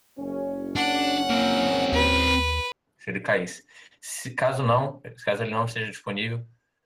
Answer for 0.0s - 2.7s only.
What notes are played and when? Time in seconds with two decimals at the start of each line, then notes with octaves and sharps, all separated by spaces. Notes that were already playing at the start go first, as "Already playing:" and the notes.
0.18 F#1 C#4
0.76 D4 F#5
1.30 A#3 C4 A#4
1.92 D#2 B4